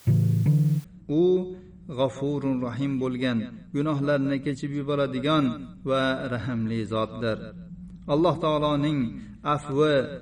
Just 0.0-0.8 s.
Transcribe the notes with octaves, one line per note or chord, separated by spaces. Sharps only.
A2 C#3 E3
D3 E3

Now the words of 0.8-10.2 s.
U g'afurun rahim bo'lgan gunohlarni kechib yuboradigan va rahmli zotdir. Alloh taoloning afvi